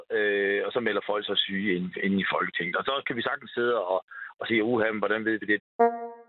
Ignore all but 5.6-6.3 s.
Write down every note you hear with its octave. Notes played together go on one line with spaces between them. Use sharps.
A#3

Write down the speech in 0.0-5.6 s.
øh, og så melder folk sig syge ind, ind i Folketinget. Og så kan vi sagtens sidde og, og siger, uha, hvordan ved vi det?